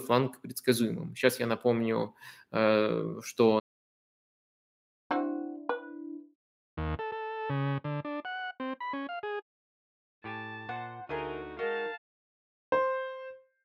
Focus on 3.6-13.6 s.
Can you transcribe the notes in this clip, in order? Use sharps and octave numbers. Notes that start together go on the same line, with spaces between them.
C4 D4 E4 F#4 F#5
B4
D#2
A4
A4
C#3
D3
D4
F#5
C4
B5
C#4
F5
G#4
A2 G4 G#5 A5
A#2 C5 F#5
D2 A3 D#4 E4 F#4 G#4 A#4 D#5
G#3 D#4 F#4 A#4 F5 A5
C5